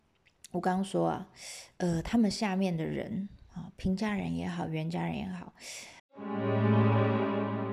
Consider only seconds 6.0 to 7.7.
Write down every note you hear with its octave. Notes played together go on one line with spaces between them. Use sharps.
A2 G3 G#3 C#4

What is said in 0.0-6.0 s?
我刚刚说啊，呃，他们下面的人啊，平家人也好，源家人也好。